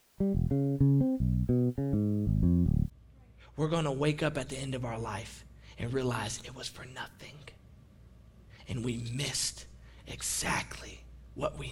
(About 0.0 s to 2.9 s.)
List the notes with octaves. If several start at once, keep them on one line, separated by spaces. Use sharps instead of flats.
G3
E1
C#3
C#3
C4
B1
B2
C#3
G#2
G#1
F2
D1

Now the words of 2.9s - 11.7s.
we're going to wake up at the end of our life and realize it was for nothing. And we missed exactly what we